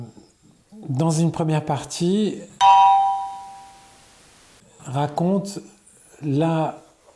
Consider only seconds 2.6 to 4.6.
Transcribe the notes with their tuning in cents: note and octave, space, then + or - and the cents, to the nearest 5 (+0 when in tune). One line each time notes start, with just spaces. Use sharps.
G5 +0 B5 -30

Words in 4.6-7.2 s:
raconte la